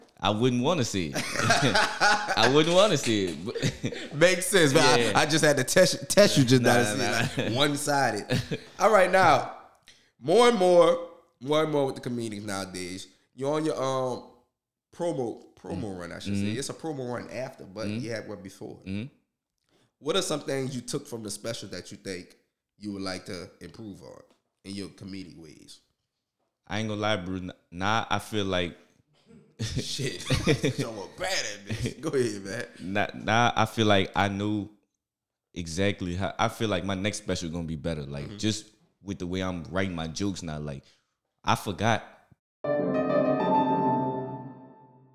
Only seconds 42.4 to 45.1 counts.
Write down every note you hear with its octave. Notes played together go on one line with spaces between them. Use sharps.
D3 D5
G3 C4
D3 D#5
G3 C4 D5
D3 D#5
G3 C4 A5
D3 A5
G3 C4
C3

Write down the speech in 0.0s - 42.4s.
I wouldn't want to see it. I wouldn't want to see it. Makes sense, but Yeah. I, I just had to test test you just now Nah, see nah. like one sided. All right, now more and more, more and more with the comedians nowadays. You're on your um promo promo mm-hmm. run, I should Mm-hmm. say. It's a promo run after, but mm-hmm. you had one before. Mm-hmm. What are some things you took from the special that you think you would like to improve on in your comedic ways? I ain't gonna lie, bro. Now I feel like Shit, so bad at this. Go ahead, man. now, now I feel like I know exactly how I feel like my next special gonna be better. Like just with the way I'm writing my jokes now. Like I forgot